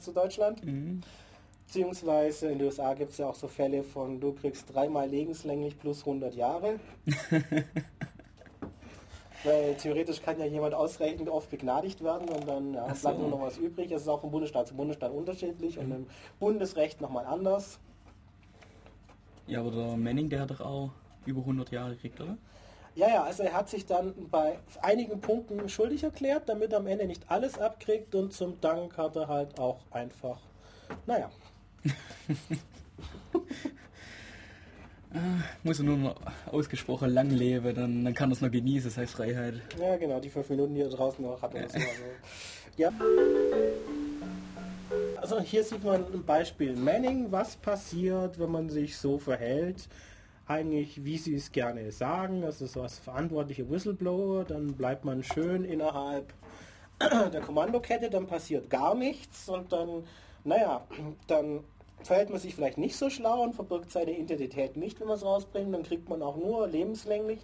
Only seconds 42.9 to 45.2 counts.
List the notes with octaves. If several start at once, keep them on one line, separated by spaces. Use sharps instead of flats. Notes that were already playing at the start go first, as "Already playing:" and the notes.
Already playing: A3
F#4 A4
D4 G#4 B4
G#4 B4
A3 A4 C#5
D4
F#3
F#3
F#3 G#4 B4